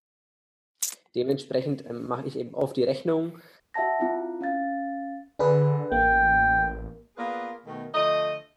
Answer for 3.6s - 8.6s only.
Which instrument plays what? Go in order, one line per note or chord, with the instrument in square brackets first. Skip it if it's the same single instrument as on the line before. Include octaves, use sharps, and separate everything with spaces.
[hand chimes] F#4 E5 F#5 A5 A#6
C4 E4 F4
C#4 F5 A6
[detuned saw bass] D3 [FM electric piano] D4 G#4 B4
[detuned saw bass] A1 [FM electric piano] A#3 [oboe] G5
[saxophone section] A#3 B3 F4 G#4 B4 D5
B2 D#3 A3
D3 F3 A3 D#5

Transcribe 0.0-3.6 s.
Dementsprechend ähm, mache ich eben oft die Rechnung